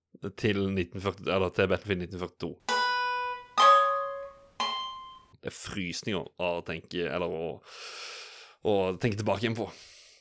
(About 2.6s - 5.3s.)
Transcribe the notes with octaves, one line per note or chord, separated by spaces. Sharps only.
B4
C#5 C6 D#6
C6